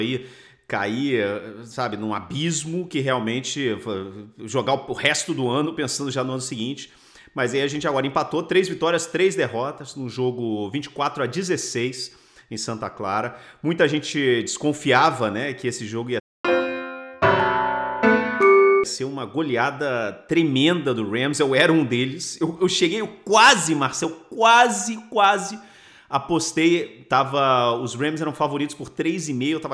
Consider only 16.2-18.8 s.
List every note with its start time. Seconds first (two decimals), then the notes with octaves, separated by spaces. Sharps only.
16.44 C4 F4
17.22 C2 C3 F#3
17.40 A5
18.03 A3 B3 A4
18.40 G4 D6 C#7